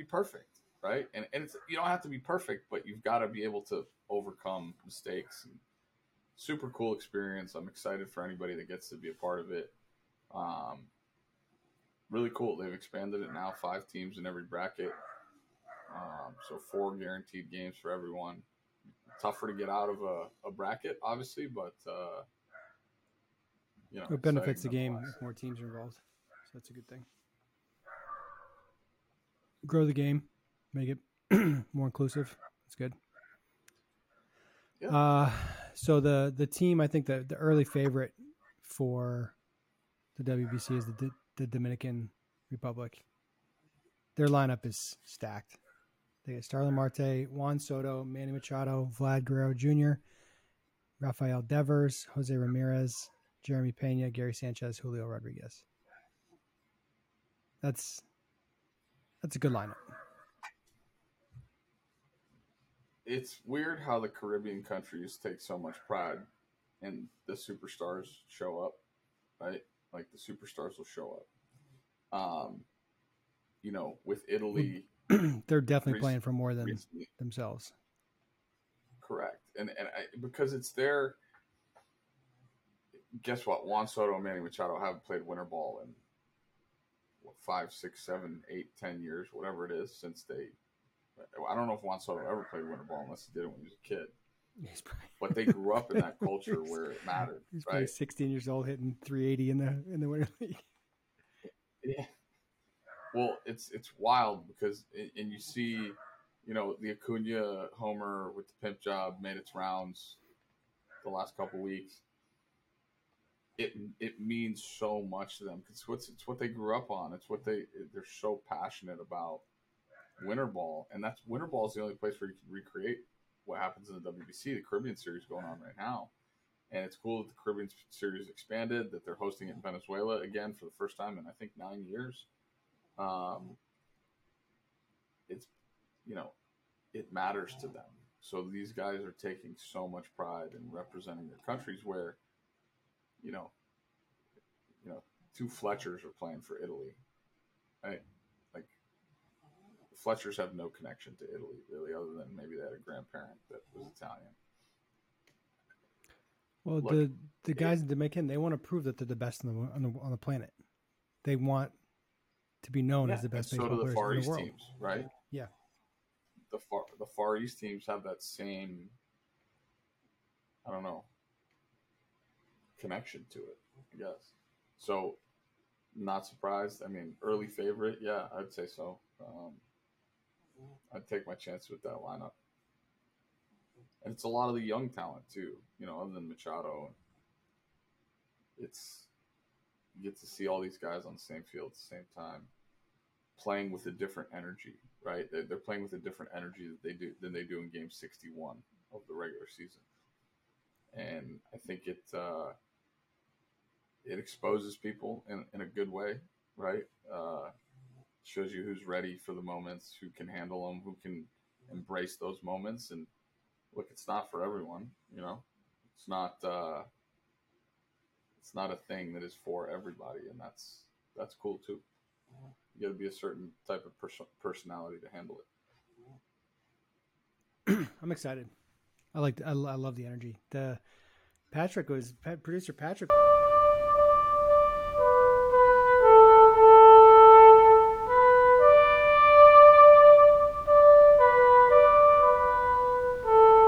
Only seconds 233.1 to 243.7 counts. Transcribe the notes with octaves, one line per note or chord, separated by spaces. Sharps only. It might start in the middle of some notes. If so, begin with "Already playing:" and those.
Already playing: D5
D5
D5
D5
B4
B4
A4
A4
B4
D5
D5
B4
D5
B4
A4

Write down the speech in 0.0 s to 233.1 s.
perfect, right? And, and it's, you don't have to be perfect, but you've got to be able to overcome mistakes. And super cool experience. I'm excited for anybody that gets to be a part of it. Um, really cool. They've expanded it now, five teams in every bracket. Um, so four guaranteed games for everyone. Tougher to get out of a, a bracket, obviously, but uh, you know, it benefits the game if more teams are involved. So that's a good thing. Grow the game, make it more inclusive. That's good. Yeah. Uh, so the the team, I think the the early favorite for the WBC is the the Dominican Republic. Their lineup is stacked. They get Starling Marte, Juan Soto, Manny Machado, Vlad Guerrero Jr., Rafael Devers, Jose Ramirez, Jeremy Pena, Gary Sanchez, Julio Rodriguez. That's that's a good lineup. It's weird how the Caribbean countries take so much pride and the superstars show up, right? Like the superstars will show up. Um, you know, with Italy, they're definitely playing for more than recently. themselves. Correct, and and I, because it's their guess what? Juan Soto and Manny Machado haven't played winter ball in what, five, six, seven, eight, ten years, whatever it is, since they. I don't know if Juan Soto ever played winter ball unless he did it when he was a kid. Probably, but they grew up in that culture where it mattered. He's right? probably 16 years old, hitting 380 in the in the winter league. Yeah. Well, it's it's wild because and you see, you know, the Acuna homer with the pimp job made its rounds the last couple weeks it it means so much to them because what's it's what they grew up on. It's what they they're so passionate about winter ball, and that's winter ball is the only place where you can recreate what happens in the WBC. The Caribbean Series going on right now, and it's cool that the Caribbean Series expanded. That they're hosting it in Venezuela again for the first time in I think nine years. Um, it's you know it matters to them. So these guys are taking so much pride in representing their countries where you know, you know, two Fletchers are playing for Italy. Right? Like Fletchers have no connection to Italy really, other than maybe they had a grandparent that was Italian. Well, Look, the the guys in Dominican they want to prove that they're the best on the on the, on the planet. They want to be known yeah, as the best and baseball so do the Far East the teams, right? Yeah. The far the Far East teams have that same. I don't know connection to it, I guess. So, not surprised. I mean, early favorite, yeah, I'd say so. Um, I'd take my chance with that lineup. And it's a lot of the young talent too, you know, other than Machado. It's you get to see all these guys on the same field at the same time, playing with a different energy, right? They're, they're playing with a different energy that they do than they do in Game 61 of the regular season, and I think it uh, it exposes people in, in a good way, right? Uh, shows you who's ready for the moments, who can handle them, who can embrace those moments. And look, it's not for everyone, you know. It's not. Uh, it's not a thing that is for everybody, and that's that's cool too. You got to be a certain type of pers- personality to handle it. I'm excited. I like. I, I love the energy. The Patrick was producer. Patrick